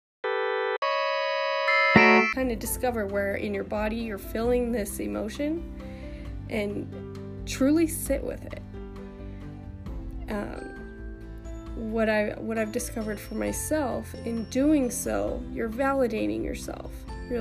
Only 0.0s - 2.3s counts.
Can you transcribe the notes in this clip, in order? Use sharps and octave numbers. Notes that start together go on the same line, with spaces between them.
G4 A4 B4
C#5 D#5 B5 C#6
E6 A6 C7
A3 F#4 A#5 B6 D7 E7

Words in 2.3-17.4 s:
kind of discover where in your body you're feeling this emotion and truly sit with it. Um, what I what I've discovered for myself in doing so, you're validating yourself you're